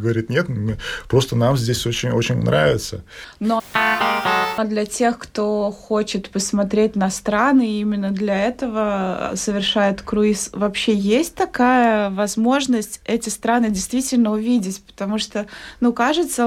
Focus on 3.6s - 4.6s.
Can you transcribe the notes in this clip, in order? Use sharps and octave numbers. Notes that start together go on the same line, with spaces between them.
A3 B3 F4
G#3 A#3 G4
F#3 G#3 A4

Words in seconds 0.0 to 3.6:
говорит, нет, просто нам здесь очень-очень нравится. Ну,